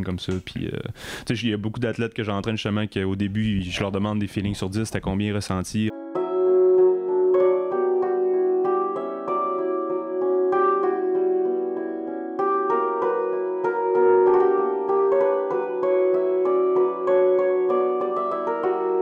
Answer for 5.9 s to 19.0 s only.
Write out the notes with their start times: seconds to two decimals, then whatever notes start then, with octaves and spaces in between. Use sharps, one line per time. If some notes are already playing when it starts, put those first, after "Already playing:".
Already playing: C#4 E4
6.15 F#3 E5
6.46 A#3
6.78 F#3
7.08 D4
7.34 C#5
7.40 F#3 D5
7.71 B3 G4
8.02 G3 F#4
8.33 E4
8.64 G3 G4
8.96 C#4 E5
9.28 F#3 D5
9.58 E4
9.90 F#3
10.21 C#4
10.52 G3 G4
10.83 E4 F#4
11.15 G3
11.45 B3
11.77 E4
12.07 C#4
12.39 F#3 G4
12.70 A#3 A#4
13.02 F#3 B4
13.33 E4
13.64 F#3 A#4
13.95 B3 A#4
14.26 D4 G4
14.34 F#4
14.40 G4
14.58 A#3
14.88 A#3 G4
15.12 C#5
15.19 D4 B4
15.51 F#3 B4
15.82 E4 C#5
16.13 F#3 E5
16.45 C#4 D5
16.75 F#3 B4
17.07 D4 C#5
17.38 F#3 C#5
17.69 B3 D5
18.00 G3 D5
18.16 E5
18.31 E4 E5
18.47 A#4
18.63 G3 F#4